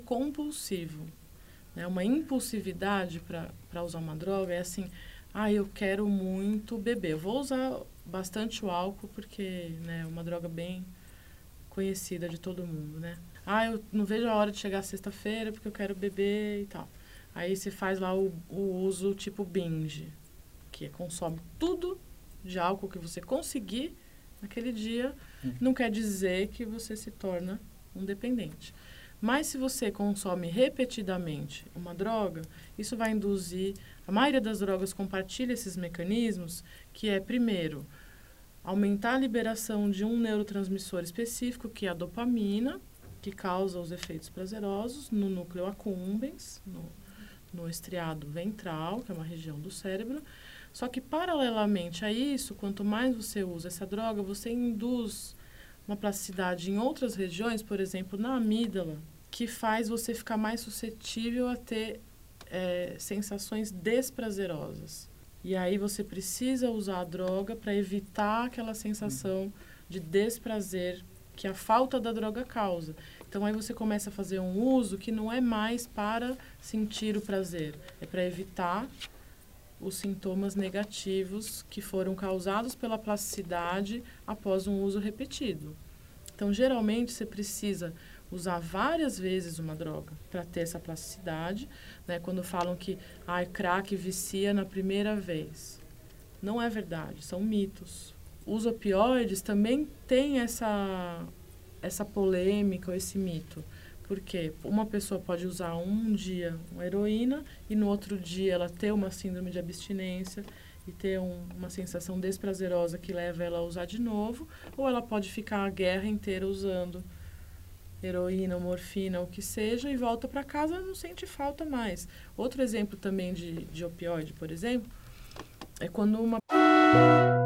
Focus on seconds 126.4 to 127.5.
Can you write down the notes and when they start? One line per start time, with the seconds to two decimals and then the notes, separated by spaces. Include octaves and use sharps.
126.52 D#4 F#4 E5
126.93 B2 B4 F5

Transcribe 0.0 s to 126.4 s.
compulsivo. Né? Uma impulsividade para usar uma droga é assim, ah, eu quero muito beber. Eu vou usar bastante o álcool porque né, é uma droga bem conhecida de todo mundo, né? Ah, eu não vejo a hora de chegar sexta-feira porque eu quero beber e tal. Aí você faz lá o, o uso tipo binge, que é consome tudo de álcool que você conseguir naquele dia, uhum. não quer dizer que você se torna um dependente. Mas se você consome repetidamente uma droga, isso vai induzir. A maioria das drogas compartilha esses mecanismos, que é, primeiro, aumentar a liberação de um neurotransmissor específico, que é a dopamina, que causa os efeitos prazerosos no núcleo accumbens, no, no estriado ventral, que é uma região do cérebro. Só que, paralelamente a isso, quanto mais você usa essa droga, você induz uma plasticidade em outras regiões, por exemplo, na amígdala, que faz você ficar mais suscetível a ter é, sensações desprazerosas. E aí você precisa usar a droga para evitar aquela sensação de desprazer que a falta da droga causa. Então aí você começa a fazer um uso que não é mais para sentir o prazer, é para evitar os sintomas negativos que foram causados pela plasticidade após um uso repetido. Então, geralmente, você precisa usar várias vezes uma droga para ter essa plasticidade. Né? Quando falam que ah, crack vicia na primeira vez. Não é verdade, são mitos. Os opioides também têm essa, essa polêmica, esse mito. Porque uma pessoa pode usar um dia uma heroína e no outro dia ela ter uma síndrome de abstinência e ter um, uma sensação desprazerosa que leva ela a usar de novo, ou ela pode ficar a guerra inteira usando heroína, morfina, o que seja, e volta para casa não sente falta mais. Outro exemplo também de, de opioide, por exemplo, é quando uma